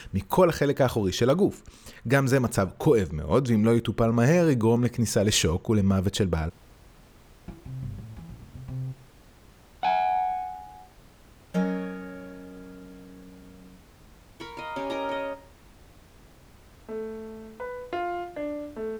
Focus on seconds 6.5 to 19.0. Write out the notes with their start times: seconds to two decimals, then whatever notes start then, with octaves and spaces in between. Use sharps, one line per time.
7.48 E4
7.65 C3
7.83 G1
7.98 A2
8.17 E3
8.29 A#1
8.42 F1
8.55 C3
8.68 C3
9.83 F#5 G#5
11.54 F#3 C#4 A#4 C#5 D#5
14.40 A#4 B5 C#6
14.57 D#5 F5
14.76 C#4 G4
14.90 A#4 D#5 A#5
15.09 C#5 D#5
16.88 A3
17.60 B4
17.93 F4
18.36 D4
18.76 A3